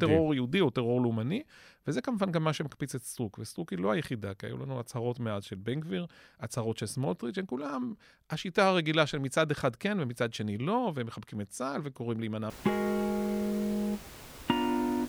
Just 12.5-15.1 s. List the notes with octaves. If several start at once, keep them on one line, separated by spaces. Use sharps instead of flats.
G#3 F#4 G#4 A#4 D#5
B3 D4 F4 A#5